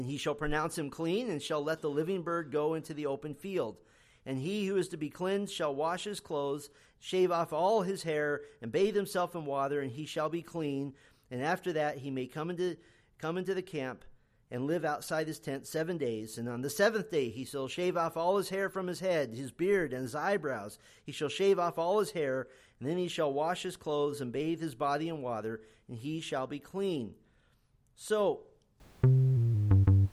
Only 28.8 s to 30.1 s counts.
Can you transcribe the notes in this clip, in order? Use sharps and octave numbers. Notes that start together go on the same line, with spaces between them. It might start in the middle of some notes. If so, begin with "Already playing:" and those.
C3
A#2
G#2
G2
G2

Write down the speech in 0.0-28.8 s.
he shall pronounce him clean, and shall let the living bird go into the open field. And he who is to be cleansed shall wash his clothes, shave off all his hair, and bathe himself in water, and he shall be clean. And after that he may come into come into the camp and live outside his tent seven days. And on the seventh day he shall shave off all his hair from his head, his beard, and his eyebrows. He shall shave off all his hair, and then he shall wash his clothes and bathe his body in water, and he shall be clean. So,